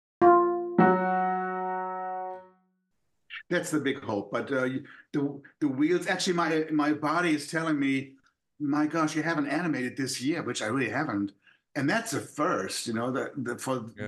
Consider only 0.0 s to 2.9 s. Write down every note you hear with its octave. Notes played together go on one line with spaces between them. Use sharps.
F4
F#3 F#4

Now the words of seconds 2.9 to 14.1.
That's the big hope. But uh, the the wheels. Actually, my my body is telling me my gosh, you haven't animated this year, which I really haven't. And that's a first, you know, that, that for Yeah.